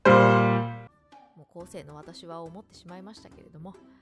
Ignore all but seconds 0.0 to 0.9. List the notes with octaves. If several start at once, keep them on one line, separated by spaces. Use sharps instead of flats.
A#2 G3 C5